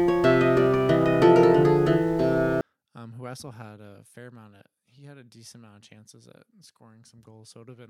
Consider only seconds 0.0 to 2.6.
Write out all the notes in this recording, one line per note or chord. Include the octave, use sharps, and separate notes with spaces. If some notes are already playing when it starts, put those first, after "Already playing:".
Already playing: F3
C#5
C3 E5
D#5
G3 D5
D5
E3 D#5
D#5
F3 A4
A#4
A4
D3
G#4
E3 A4
C3